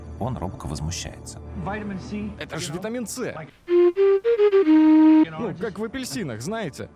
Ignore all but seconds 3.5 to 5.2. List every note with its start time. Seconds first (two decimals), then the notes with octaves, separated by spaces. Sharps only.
3.69 F4
3.96 G4
4.24 A#4
4.38 G#4
4.52 G4
4.65 D#4